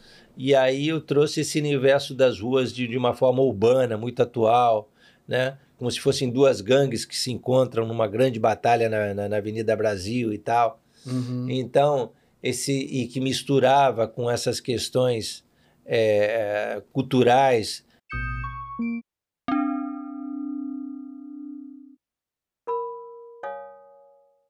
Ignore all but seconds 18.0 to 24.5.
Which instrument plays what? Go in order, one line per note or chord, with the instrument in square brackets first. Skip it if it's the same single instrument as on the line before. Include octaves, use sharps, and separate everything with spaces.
[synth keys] A1 B2 D#6 G6 C#7 E7
C#6
A#3 D7
[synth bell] C4 D4
[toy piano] A#4 B5 E6
C#5 F5 G#5 D#6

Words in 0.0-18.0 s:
E aí eu trouxe esse universo das ruas de, de uma forma urbana, muito atual, né? Como se fossem duas gangues que se encontram numa grande batalha na, na, na Avenida Brasil e tal. Uhum. Então, esse e que misturava com essas questões é, culturais